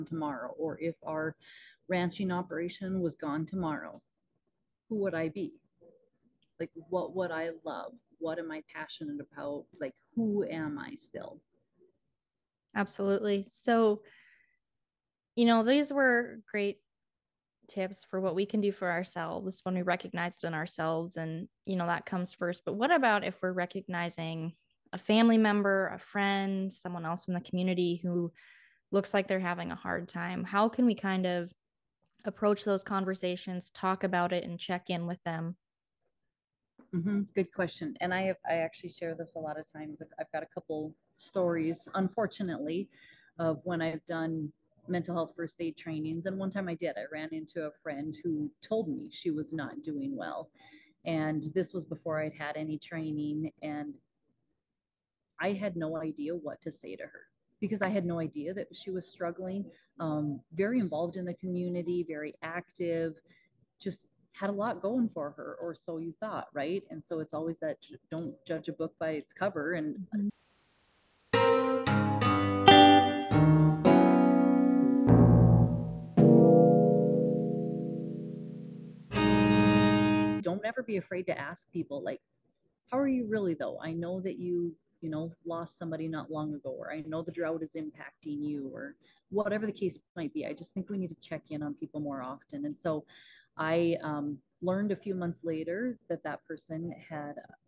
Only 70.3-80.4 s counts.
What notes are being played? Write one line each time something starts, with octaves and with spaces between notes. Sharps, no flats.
C4 A#4 B4
G#2 C#3
G2 B3
D4 G4
D2 D#3
F#3 B3 C#4 E4
A#1 E2
C#3 E3 G3 A#3
B1 G#2 G3 G#3 D#4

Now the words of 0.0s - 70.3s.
tomorrow or if our ranching operation was gone tomorrow who would i be? Like what would i love what am I passionate about? Like, who am I still? Absolutely. So, you know, these were great tips for what we can do for ourselves when we recognize it in ourselves. And, you know, that comes first. But what about if we're recognizing a family member, a friend, someone else in the community who looks like they're having a hard time? How can we kind of approach those conversations, talk about it, and check in with them Mm-hmm. Good question. And I have, I actually share this a lot of times. I've got a couple stories, unfortunately, of when I've done mental health first aid trainings. And one time I did, I ran into a friend who told me she was not doing well. And this was before I'd had any training. And I had no idea what to say to her because I had no idea that she was struggling. Um, very involved in the community, very active, just had a lot going for her, or so you thought, right? And so it's always that don't judge a book by its cover and mm-hmm.